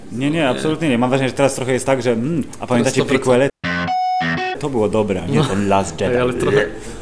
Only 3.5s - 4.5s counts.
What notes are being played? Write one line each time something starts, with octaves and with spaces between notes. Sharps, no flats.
F2
F#5
E2
F#4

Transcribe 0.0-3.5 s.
Nie, nie, absolutnie nie. Mam wrażenie, że teraz trochę jest tak, że mm, a pamiętacie 100%. prequele?